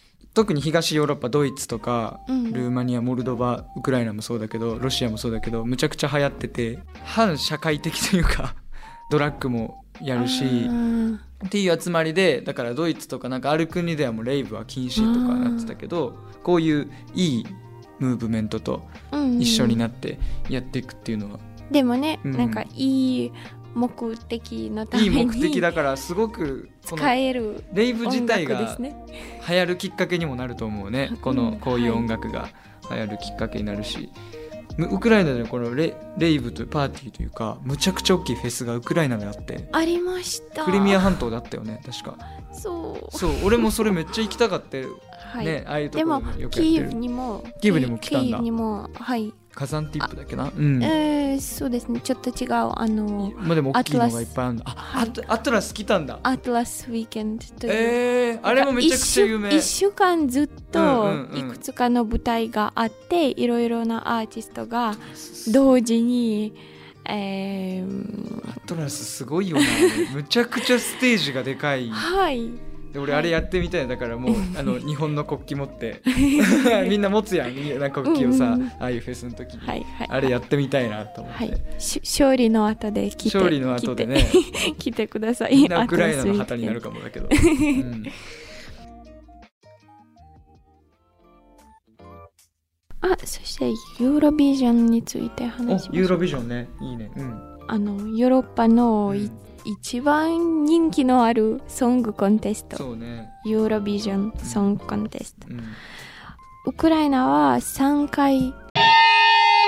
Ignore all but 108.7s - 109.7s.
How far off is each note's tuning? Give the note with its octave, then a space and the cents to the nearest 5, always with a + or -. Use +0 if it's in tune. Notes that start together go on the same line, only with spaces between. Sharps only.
G#4 +0 A#5 -45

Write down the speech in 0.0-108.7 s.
特に東ヨーロッパドイツとか、うんルーマニアモルドバウクライナもそうだけどロシアもそうだけどむちゃくちゃ流行ってて反社会的というかドラッグもやるしうん。っていう集まりでだからドイツとかなんかある国ではもうレイブは禁止とかなってたけどこういういいムーブメントとうん一緒になってやっていくっていうのは、でもね、うん。なんかいい目的のたいめにい目的だからすごく使えるレイブ自音体が。流行るきっかけにもなると思うね。こうん。のこういう音楽が流行るきっかけになるし、むウクライナでこのレレイブというパーティーというかむちゃくちゃ大きいフェスがウクライナであってありました。クリミア半島だったよね確かそう。そう俺もそれめっちゃ行きたかったはい。ねああいうとでもころもよくキーウやってるにもキーウにも来たんだキーウにもはい、火山ティップだっけな？うん。えー、そうですね。ちょっと違う。あのまあでも大きいのがいっぱいあるんだあはい。アトラス来たんだ。アトラスウィーケンドという。えー、あれもめちゃくちゃ有名。1週間ずっうんといくつかの舞台があって、いろいろなアーティストが 同時にえーアトラスすごいよな。むちゃくちゃステージがでかい。はいで俺あれやってみたい。だからもうあの日本の国旗持って。みんな持つやん。みんな国旗をさ、うんうんああいうフェスの時に、はいはい。あれやってみたいなと思って、はい。し勝利の後で来て勝利の後でね。来てください。みんなウクライナの旗になるかもだけど、うん。あそしてユーロビジョンについてお話しましユーロビジョンね。いいね。うん。あのヨーロッパのい、一番人気のあるソングコンテスト。ね、ユーロビジョンソングコンテスト。うん。ウクライナは3回